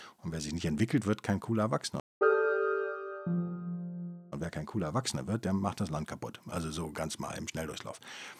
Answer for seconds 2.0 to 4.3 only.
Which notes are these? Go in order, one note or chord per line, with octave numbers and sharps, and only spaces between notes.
G4 A4 D5 D#6 F6 G6
F3